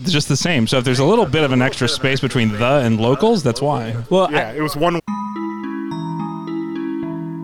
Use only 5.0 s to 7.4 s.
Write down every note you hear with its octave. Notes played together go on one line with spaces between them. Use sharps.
G#3 B5
E4
C#4
E3 A#5
G#3
E4
C#4
E3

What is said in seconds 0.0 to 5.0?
just the same. So if there's a little bit of an extra space between the and locals, that's why Well, Yeah, it was one